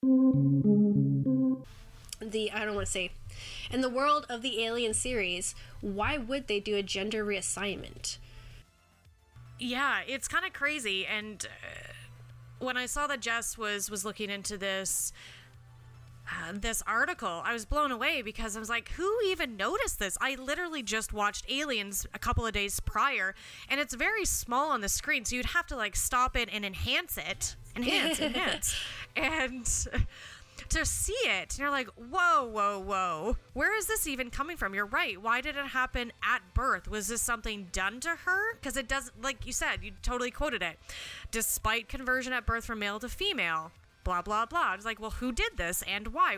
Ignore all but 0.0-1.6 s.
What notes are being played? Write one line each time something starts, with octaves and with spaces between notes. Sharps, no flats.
C4
C#3
G#3
C#3
C4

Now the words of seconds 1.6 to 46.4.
the I don't want to say in the world of the Alien series, why would they do a gender reassignment? Yeah, it's kind of crazy. And uh, when I saw that Jess was was looking into this, uh, this article, I was blown away because I was like, who even noticed this? I literally just watched Aliens a couple of days prior, and it's very small on the screen, so you'd have to like stop it and enhance it, enhance, enhance, and to see it, and you're like, whoa, whoa, whoa, where is this even coming from? You're right. Why did it happen at birth? Was this something done to her? Because it doesn't, like you said, you totally quoted it. Despite conversion at birth from male to female blah blah blah. I was like, well, who did this and why?